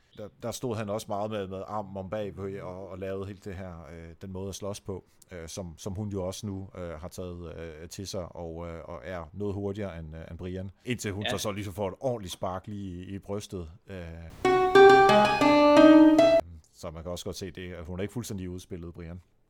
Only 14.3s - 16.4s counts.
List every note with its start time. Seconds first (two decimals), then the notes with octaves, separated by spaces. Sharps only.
14.45 F#4
14.75 G4
14.89 G4
15.09 G#3
15.25 G#5
15.41 D4
15.76 D#4
16.18 E5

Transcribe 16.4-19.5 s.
så man kan også godt se det, at hun er ikke fuldstændig udspillet, Brian.